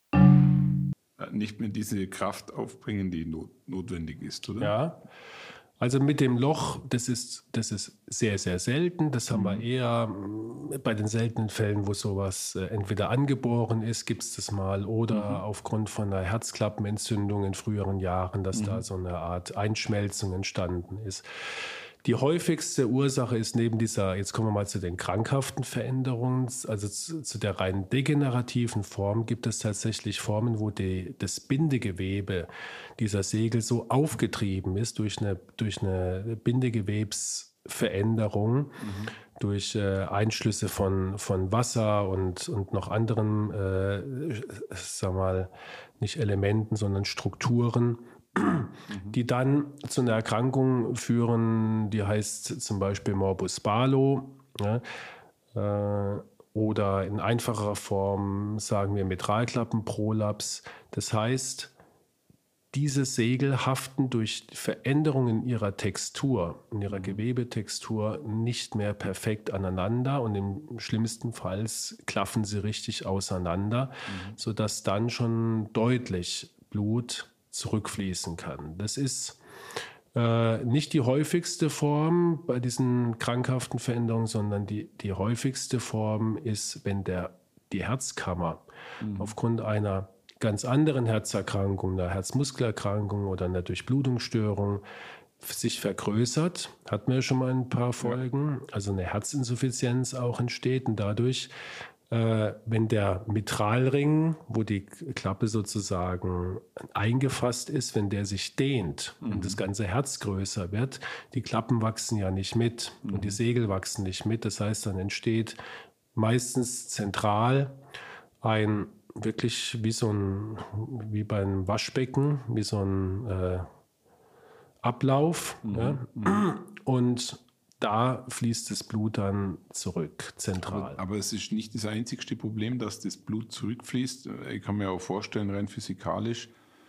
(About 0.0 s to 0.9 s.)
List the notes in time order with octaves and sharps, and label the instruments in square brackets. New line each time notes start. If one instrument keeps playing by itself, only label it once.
[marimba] E2 C#3 F#3 D4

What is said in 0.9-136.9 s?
nicht mehr diese Kraft aufbringen, die not, notwendig ist, oder? Ja, also mit dem Loch, das ist, das ist sehr, sehr selten. Das haben wir mhm. eher mm, bei den seltenen Fällen, wo sowas äh, entweder angeboren ist, gibt es das mal, oder mhm. aufgrund von einer Herzklappenentzündung in früheren Jahren, dass mhm. da so eine Art Einschmelzung entstanden ist. Die häufigste Ursache ist neben dieser, jetzt kommen wir mal zu den krankhaften Veränderungen, also zu, zu der rein degenerativen Form, gibt es tatsächlich Formen, wo die, das Bindegewebe dieser Segel so aufgetrieben ist durch eine, durch eine Bindegewebsveränderung, mhm. durch äh, Einschlüsse von, von Wasser und, und noch anderen, äh, sag mal, nicht Elementen, sondern Strukturen, die dann zu einer Erkrankung führen, die heißt zum Beispiel Morbus Barlow. Ja, äh, oder in einfacherer Form sagen wir Mitralklappenprolaps. Das heißt, diese Segel haften durch Veränderungen ihrer Textur, in ihrer Gewebetextur nicht mehr perfekt aneinander und im schlimmsten Fall klaffen sie richtig auseinander, mhm. sodass dann schon deutlich Blut zurückfließen kann. Das ist äh, nicht die häufigste Form bei diesen krankhaften Veränderungen, sondern die, die häufigste Form ist, wenn der, die Herzkammer mhm. aufgrund einer ganz anderen Herzerkrankung, einer Herzmuskelerkrankung oder einer Durchblutungsstörung sich vergrößert, hatten wir schon mal ein paar Folgen, also eine Herzinsuffizienz auch entsteht und dadurch wenn der Mitralring, wo die Klappe sozusagen eingefasst ist, wenn der sich dehnt mhm. und das ganze Herz größer wird, die Klappen wachsen ja nicht mit mhm. und die Segel wachsen nicht mit. Das heißt, dann entsteht meistens zentral ein wirklich wie so ein, wie beim Waschbecken, wie so ein äh, Ablauf. Mhm. Ja? Mhm. Und da fließt das Blut dann zurück, zentral. Aber, aber, es ist nicht das einzigste Problem, dass das Blut zurückfließt. Ich kann mir auch vorstellen, rein physikalisch,